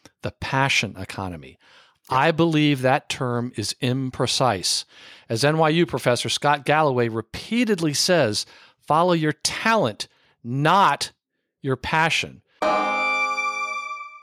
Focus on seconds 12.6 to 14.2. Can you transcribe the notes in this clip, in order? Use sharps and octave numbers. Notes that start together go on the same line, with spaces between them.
G#3 C4 D6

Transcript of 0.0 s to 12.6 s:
the passion economy. I believe that term is imprecise. As NYU professor Scott Galloway repeatedly says, follow your talent, not your passion.